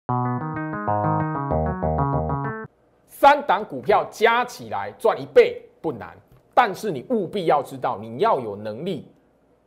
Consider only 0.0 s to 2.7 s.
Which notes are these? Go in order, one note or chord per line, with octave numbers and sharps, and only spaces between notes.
B2
B3
D#3
D#4
G#3
G#2
D#3
D#4
C#3
D#2
F#3
D#2
C#3
D#2
C#3
A3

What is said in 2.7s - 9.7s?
三档股票加起来赚一倍不难，但是你务必要知道，你要有能力。